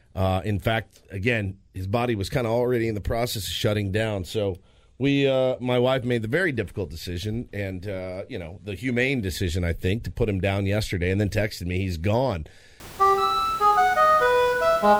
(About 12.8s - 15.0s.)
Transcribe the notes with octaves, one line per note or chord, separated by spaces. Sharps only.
G4
E6
G#4
F#5
D#5
B4
E5
G#3